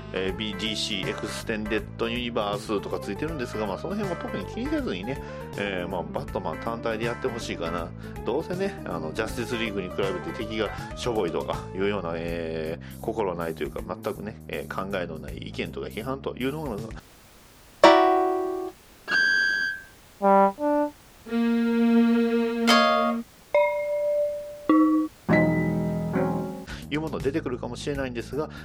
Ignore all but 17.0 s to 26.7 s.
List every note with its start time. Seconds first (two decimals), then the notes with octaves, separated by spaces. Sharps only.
17.84 E4 F#4 G4 D5 A#5
19.08 G6 G#6
20.23 G3
20.61 D4
21.29 A#3
22.68 C#5 D#5 F5
23.54 D5
24.69 D#4
25.29 E1 F3 F#3 G#3 D#4 B6
26.13 F#3 C4 C#4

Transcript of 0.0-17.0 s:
えー BDC エクステンデッドユニバースとかついてるんですが、まあ、その辺は特に気にせずにね、えーまあ、バットマン単体でやってほしいかな。どうせね、あのジャスティスリーグに比べて敵がしょぼいとかいうような、えー心ないというか、全くね、えー考えのない意見とか批判というのが